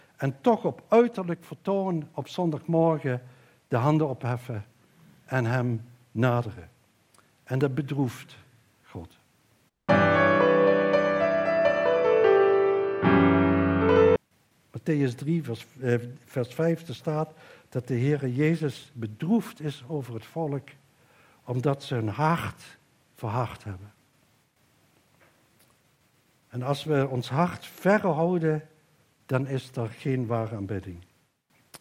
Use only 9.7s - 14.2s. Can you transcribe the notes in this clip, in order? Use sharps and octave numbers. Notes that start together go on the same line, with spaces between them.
G2 E3 G3 D5
C#5
B4
D5
D5
E5
E5
D5
B4
A4
G4
F#2 E3 G3
A4
B4
A4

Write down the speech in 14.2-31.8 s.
Matthäus 3, vers, eh, vers 5, er staat dat de Heer Jezus bedroefd is over het volk, omdat ze hun hart verhard hebben. En als we ons hart verre houden, dan is er geen ware aanbidding.